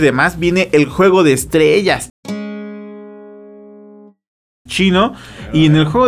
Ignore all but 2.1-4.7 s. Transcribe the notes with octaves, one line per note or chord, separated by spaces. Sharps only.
G#3 C#4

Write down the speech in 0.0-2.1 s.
demás viene el juego de estrellas